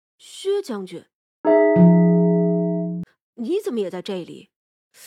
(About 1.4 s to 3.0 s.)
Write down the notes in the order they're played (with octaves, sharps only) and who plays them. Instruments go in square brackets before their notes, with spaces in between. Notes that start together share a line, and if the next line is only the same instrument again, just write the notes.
[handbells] D#4 G#4 E5
[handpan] F3